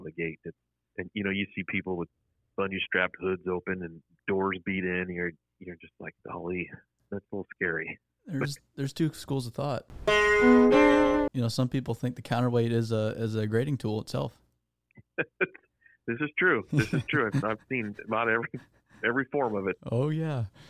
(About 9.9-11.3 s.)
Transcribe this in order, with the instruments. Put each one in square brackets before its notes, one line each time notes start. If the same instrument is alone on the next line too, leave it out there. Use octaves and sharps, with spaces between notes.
[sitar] G#3
[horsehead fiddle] B3
[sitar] C4 [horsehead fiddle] D4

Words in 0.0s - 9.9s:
of the gate. It's, and you know, you see people with bungee strapped hoods open and doors beat in. You're you're just like, golly, that's a little scary. There's but, there's two schools of thought.